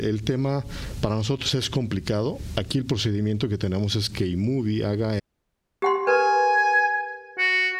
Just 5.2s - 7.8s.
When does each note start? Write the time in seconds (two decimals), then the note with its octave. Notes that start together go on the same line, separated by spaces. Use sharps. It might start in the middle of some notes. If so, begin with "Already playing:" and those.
5.82 G4 F#5 C6
6.07 A#4 B4 G#5
7.38 F#4